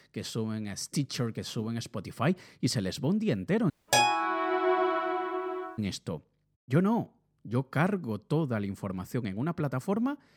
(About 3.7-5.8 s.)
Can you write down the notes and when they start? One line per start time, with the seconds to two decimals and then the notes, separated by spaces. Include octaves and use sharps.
3.93 E4 F#4 G#5